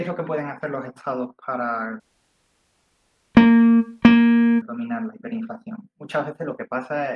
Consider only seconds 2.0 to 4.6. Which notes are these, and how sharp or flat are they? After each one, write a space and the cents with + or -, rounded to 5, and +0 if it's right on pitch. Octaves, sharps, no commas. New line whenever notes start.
A#3 -15
A#3 +5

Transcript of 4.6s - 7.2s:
dominar la hiperinflación? Muchas veces lo que pasa